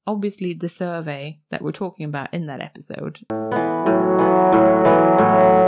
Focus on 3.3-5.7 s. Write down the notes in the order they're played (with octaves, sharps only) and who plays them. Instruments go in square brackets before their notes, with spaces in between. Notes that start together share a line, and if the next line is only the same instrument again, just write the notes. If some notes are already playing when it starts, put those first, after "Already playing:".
Already playing: [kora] A2
E3 B3
[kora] A2 [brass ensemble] F#3
[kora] E3 B3
A2
E3 B3
A2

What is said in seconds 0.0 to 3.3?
obviously the survey that we're talking about in that episode